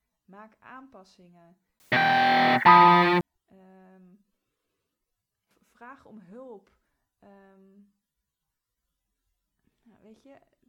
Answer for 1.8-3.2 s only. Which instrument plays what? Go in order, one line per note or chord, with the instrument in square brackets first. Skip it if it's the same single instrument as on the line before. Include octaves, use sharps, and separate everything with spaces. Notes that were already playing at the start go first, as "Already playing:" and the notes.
[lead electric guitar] B2 G5
[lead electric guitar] F3 [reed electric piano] A5 B5 D#6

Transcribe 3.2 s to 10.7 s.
Ehm, vraag om hulp. Ehm, nou, weet je,